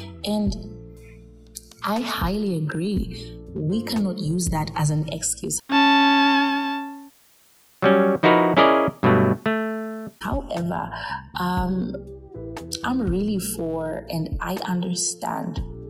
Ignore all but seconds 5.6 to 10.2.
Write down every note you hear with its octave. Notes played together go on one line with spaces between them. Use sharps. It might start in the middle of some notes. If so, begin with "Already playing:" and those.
C#4 A5
F#3 G3 C#4
F3 D#4 E4 F#4 A#4 B4
C#4 E4 G#4 A#4 D5 D#5
G2 B2 F#3 A3
A3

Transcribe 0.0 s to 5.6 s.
And I highly agree we cannot use that as an excuse.